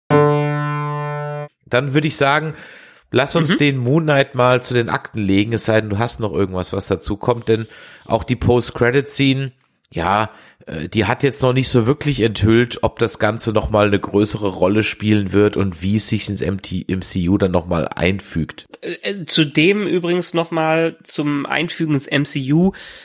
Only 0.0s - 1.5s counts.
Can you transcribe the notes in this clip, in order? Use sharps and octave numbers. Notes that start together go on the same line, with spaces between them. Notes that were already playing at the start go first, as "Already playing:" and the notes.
D3